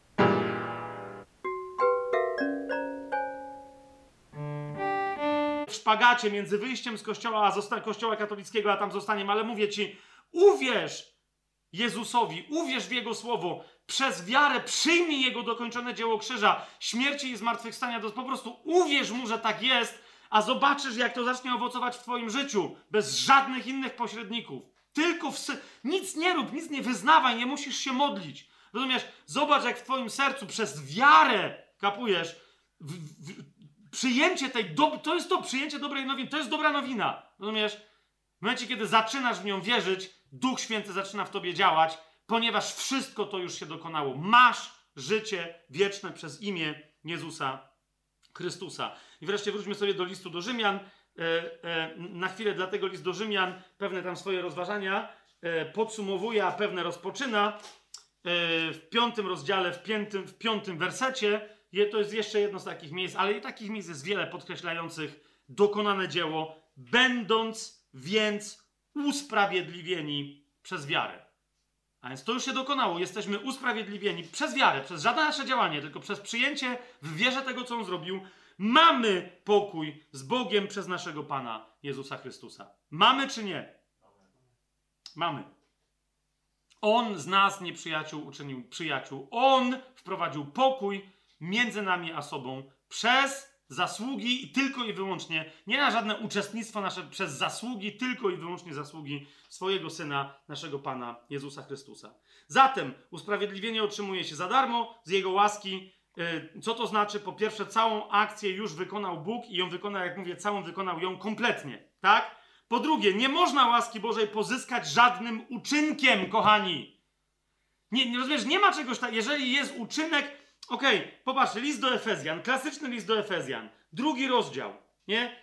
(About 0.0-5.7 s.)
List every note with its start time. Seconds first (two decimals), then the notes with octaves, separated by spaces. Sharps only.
0.18 G2 A#2 E3 G3 G#3
1.45 F#4
1.78 G4 B4 G5 C6
2.13 F#4 A4 A#4 E5 F5
2.38 C#4 D5
2.69 C5 D5 A#5
3.12 C5 C#5 G#5
4.33 D3
4.76 G4
5.18 D4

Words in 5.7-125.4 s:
w szpagacie między wyjściem z kościoła, a zosta- kościoła katolickiego, a tam zostaniem, ale mówię ci, uwierz Jezusowi, uwierz w Jego słowo, przez wiarę przyjmij Jego dokończone dzieło krzyża, śmierci i zmartwychwstania, po prostu uwierz Mu, że tak jest, a zobaczysz, jak to zacznie owocować w Twoim życiu, bez żadnych innych pośredników. Tylko w nic nie rób, nic nie wyznawaj, nie musisz się modlić. Rozumiesz? Zobacz, jak w Twoim sercu przez wiarę Kapujesz? W, w, przyjęcie tej, do, to jest to, przyjęcie dobrej nowiny, to jest dobra nowina. Rozumiesz? W momencie, kiedy zaczynasz w nią wierzyć, Duch Święty zaczyna w tobie działać, ponieważ wszystko to już się dokonało. Masz życie wieczne przez imię Jezusa Chrystusa. I wreszcie wróćmy sobie do listu do Rzymian. E, e, na chwilę dlatego list do Rzymian, pewne tam swoje rozważania e, podsumowuje, a pewne rozpoczyna. E, w piątym rozdziale, w piątym, w piątym wersecie to jest jeszcze jedno z takich miejsc, ale i takich miejsc jest wiele podkreślających dokonane dzieło, będąc więc usprawiedliwieni przez wiarę. A więc to już się dokonało. Jesteśmy usprawiedliwieni przez wiarę, przez żadne nasze działanie, tylko przez przyjęcie w wierze tego, co On zrobił. Mamy pokój z Bogiem przez naszego Pana Jezusa Chrystusa. Mamy czy nie? Mamy. On z nas nieprzyjaciół uczynił przyjaciół. On wprowadził pokój między nami a sobą przez zasługi i tylko i wyłącznie, nie na żadne uczestnictwo nasze, przez zasługi, tylko i wyłącznie zasługi swojego Syna, naszego Pana Jezusa Chrystusa. Zatem usprawiedliwienie otrzymuje się za darmo z Jego łaski. Y, co to znaczy? Po pierwsze, całą akcję już wykonał Bóg i ją wykonał, jak mówię, całą wykonał ją kompletnie, tak? Po drugie, nie można łaski Bożej pozyskać żadnym uczynkiem, kochani. Nie, nie rozumiesz, nie ma czegoś takiego. Jeżeli jest uczynek, Okej, okay, popatrzcie, list do Efezjan, klasyczny list do Efezjan, drugi rozdział, nie?